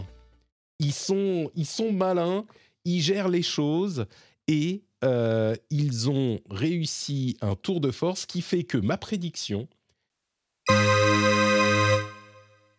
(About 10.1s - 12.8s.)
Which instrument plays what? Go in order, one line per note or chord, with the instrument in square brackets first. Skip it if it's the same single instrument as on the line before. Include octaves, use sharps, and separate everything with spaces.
[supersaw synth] G#2 C5 D#6 B6 D#7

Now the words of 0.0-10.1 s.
Hein. Ils, sont, ils sont malins, ils gèrent les choses et euh, ils ont réussi un tour de force qui fait que ma prédiction,